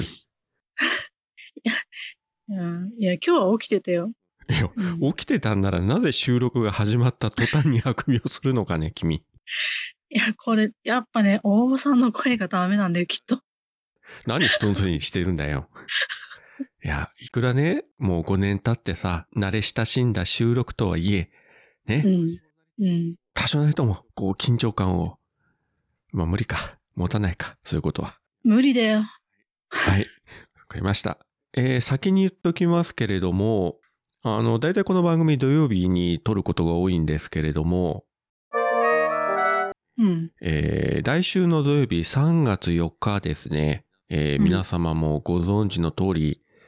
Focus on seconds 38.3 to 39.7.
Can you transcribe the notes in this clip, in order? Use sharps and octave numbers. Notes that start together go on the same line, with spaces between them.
A#3 C5 D5
A#3
C#5 D#5
D#3
A#3 D5 E5
G3
E5 F#5
G3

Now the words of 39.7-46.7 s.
うん。えー来週の土曜日3月4日ですね、えーうん皆様もご存知の通り、